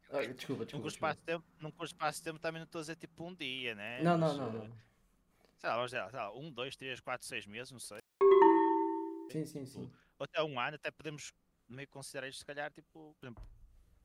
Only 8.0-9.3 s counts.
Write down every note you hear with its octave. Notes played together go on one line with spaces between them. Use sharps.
G4
F#4
E4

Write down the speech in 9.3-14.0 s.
Sim, sim, tipo, sim. Ou até um ano, até podemos meio considerar isto, se calhar, tipo, por exemplo,